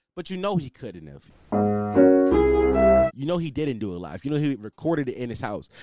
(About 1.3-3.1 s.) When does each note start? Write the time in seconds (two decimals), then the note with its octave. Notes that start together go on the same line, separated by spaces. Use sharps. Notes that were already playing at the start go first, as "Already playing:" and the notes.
1.52 G#2
1.94 C#4 F#4 A#4
2.31 C2 E4 G#4
2.74 E5